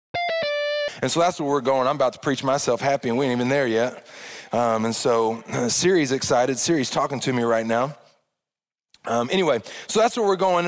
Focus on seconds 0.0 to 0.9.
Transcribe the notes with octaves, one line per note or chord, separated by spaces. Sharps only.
F5
E5
D5